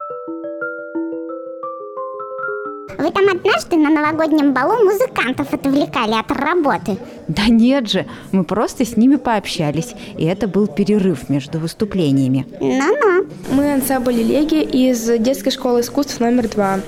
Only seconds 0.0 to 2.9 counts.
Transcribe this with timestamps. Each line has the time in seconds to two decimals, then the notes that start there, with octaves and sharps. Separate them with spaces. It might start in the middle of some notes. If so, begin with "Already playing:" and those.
Already playing: D5 E6
0.10 B4
0.28 E4
0.44 D5
0.61 B4 F6
0.78 D5
0.95 E4
1.12 B4
1.29 C5 E6
1.46 C5
1.63 C5 D6
1.80 G#4
1.97 C5 C6
2.14 G#4
2.20 E6
2.31 C5
2.38 E6
2.43 F6
2.48 G#4
2.65 D4 E6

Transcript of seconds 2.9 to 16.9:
Вы там однажды на новогоднем балу музыкантов отвлекали от работы. Да нет же, мы просто с ними пообщались. И это был перерыв между выступлениями. Ну-ну. Мы ансамбль Леги из детской школы искусств номер два.